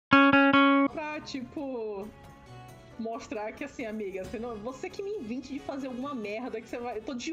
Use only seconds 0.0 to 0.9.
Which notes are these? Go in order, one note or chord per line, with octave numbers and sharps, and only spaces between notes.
C#4
C#4
C#4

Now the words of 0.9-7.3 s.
pra, tipo, mostrar que assim, amiga, você, não, você que me invente de fazer alguma merda que você vai. Eu tô de